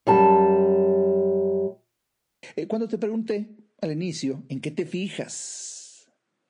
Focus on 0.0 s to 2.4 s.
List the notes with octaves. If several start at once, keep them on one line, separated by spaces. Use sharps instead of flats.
F#2 G3 A5